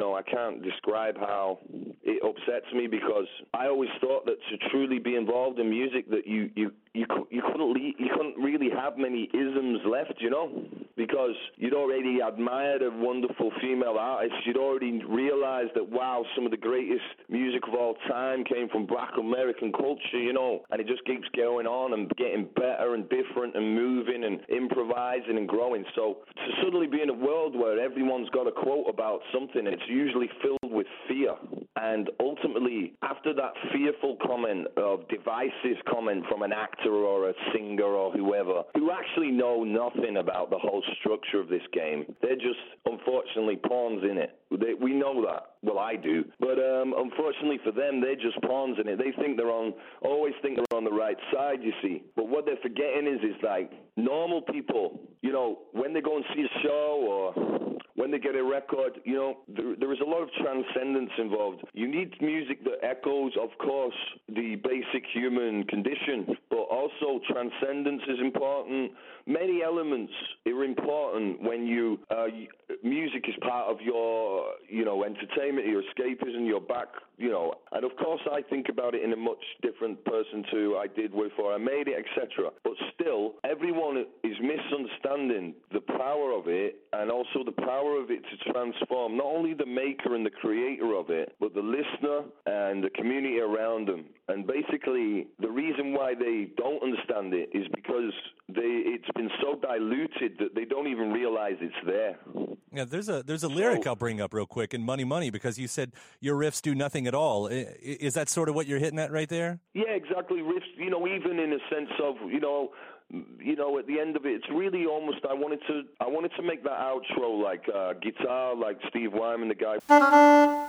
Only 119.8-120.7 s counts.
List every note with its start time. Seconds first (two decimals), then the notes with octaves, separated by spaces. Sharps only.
119.90 D4
120.01 C#4
120.12 D4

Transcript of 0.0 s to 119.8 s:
know, I can't describe how it upsets me because I always thought that to truly be involved in music that you you you you couldn't you couldn't really have many isms left, you know, because you'd already admired a wonderful female artist. You'd already realized that wow, some of the greatest music of all time came from Black American culture, you know, and it just keeps going on and getting better and different and moving and improvising and growing. So to suddenly be in a world where everyone's got a quote about something, it's usually filled with fear. And ultimately, after that fearful comment of divisive comment from an actor or a singer or whoever, who actually know nothing about the whole structure of this game, they're just unfortunately pawns in it. They, we know that. Well, I do. But um, unfortunately for them, they're just pawns in it. They think they're on, always think they're on the right side, you see. But what they're forgetting is, is like normal people, you know, when they go and see a show or when they get a record, you know, there, there is a lot of transcendence involved. You need music that echoes, of course, the basic human condition, but also transcendence is important. Many elements are important when you, uh, music is part of your, you know, entertainment, your escapism, your back, you know, and of course I think about it in a much different person to I did before I made it, etc. But still, everyone is misunderstanding the power of it and also the power of it to transform not only the maker and the creator of it, but the listener and the community around them. And basically, the reason why they don't understand it is because they it's been so diluted that they don't even realize it's there. Yeah, there's a there's a lyric so, I'll bring up real quick in Money Money because you said your riffs do nothing at all. Is that sort of what you're hitting at right there? Yeah, exactly. Riffs, you know, even in a sense of you know you know, at the end of it, it's really almost. I wanted to, I wanted to make that outro like uh, guitar, like Steve Wyreman, the guy